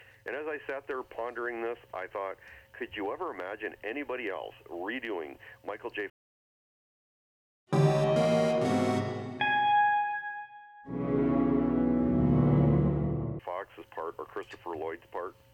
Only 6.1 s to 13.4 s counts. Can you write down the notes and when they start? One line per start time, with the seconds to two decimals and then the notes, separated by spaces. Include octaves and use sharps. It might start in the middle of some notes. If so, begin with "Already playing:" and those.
7.73 A1 F#4 G4 D#5
8.16 A#3
8.61 G#2 C3 B3 F#4
9.41 G#5
10.88 B1 C#3 E3
12.00 D2 A#2 F#3